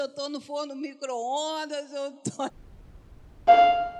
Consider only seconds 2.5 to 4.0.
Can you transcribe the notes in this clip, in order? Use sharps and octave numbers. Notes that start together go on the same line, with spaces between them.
F5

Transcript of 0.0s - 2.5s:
eu estou no forno micro-ondas, eu estou